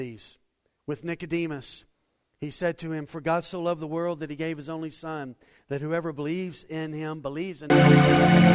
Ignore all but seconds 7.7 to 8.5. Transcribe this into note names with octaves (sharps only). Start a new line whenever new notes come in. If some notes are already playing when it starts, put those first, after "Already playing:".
Already playing: F2 D3 F3 F#5
A2 F3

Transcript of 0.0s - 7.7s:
these. With Nicodemus, he said to him, For God so loved the world that he gave his only Son, that whoever believes in him, believes in